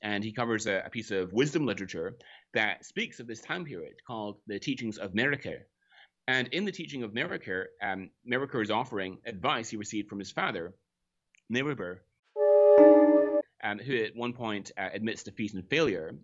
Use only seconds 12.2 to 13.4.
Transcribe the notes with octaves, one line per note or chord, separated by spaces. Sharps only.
G#4 D5
D4 D#4